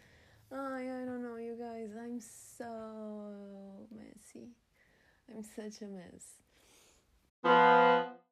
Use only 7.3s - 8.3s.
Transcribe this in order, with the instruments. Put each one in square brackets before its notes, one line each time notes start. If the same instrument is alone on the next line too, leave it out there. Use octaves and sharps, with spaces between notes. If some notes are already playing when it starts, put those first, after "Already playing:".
[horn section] F3 B3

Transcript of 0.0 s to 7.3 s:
Ai, I don't know, you guys, I'm so messy. I'm such a mess.